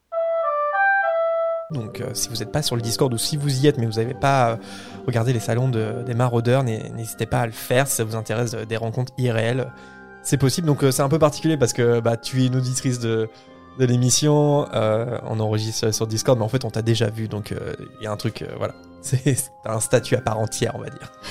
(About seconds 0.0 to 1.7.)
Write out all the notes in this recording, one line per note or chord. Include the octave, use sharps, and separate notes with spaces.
E5
D5
G5
E5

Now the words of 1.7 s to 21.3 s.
Donc euh, si vous n'êtes pas sur le Discord ou si vous y êtes mais vous n'avez pas euh, regardé les salons de- des maraudeurs, n'hé- n'hésitez pas à le faire si ça vous intéresse des rencontres IRL. C'est possible. Donc c'est un peu particulier parce que bah, tu es une auditrice de, de l'émission, on enregistre sur Discord, mais en fait on t'a déjà vu. Donc il y a un truc, voilà. C'est c'est un statut à part entière, on va dire.